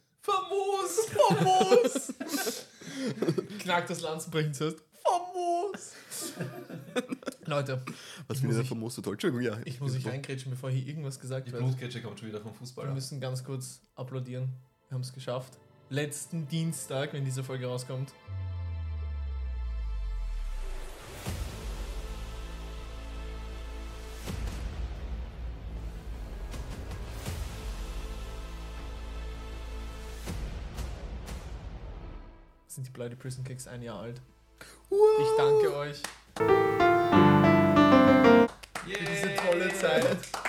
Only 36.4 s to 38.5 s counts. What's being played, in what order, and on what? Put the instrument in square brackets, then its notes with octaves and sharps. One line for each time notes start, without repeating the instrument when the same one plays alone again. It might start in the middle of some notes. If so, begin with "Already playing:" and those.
Already playing: [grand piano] A2 E3 A4 A#4
G4
F4
G2 D3 F3 D4
E4
D4
C4
C4
A#3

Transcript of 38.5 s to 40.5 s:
Yay. für diese tolle Zeit.